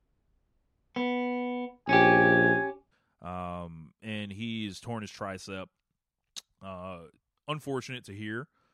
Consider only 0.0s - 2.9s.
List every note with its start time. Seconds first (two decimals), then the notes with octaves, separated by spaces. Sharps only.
0.96 B3
1.89 A#1 C#4 G4 G#5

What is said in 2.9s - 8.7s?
um, and he's torn his tricep. Uh, unfortunate to hear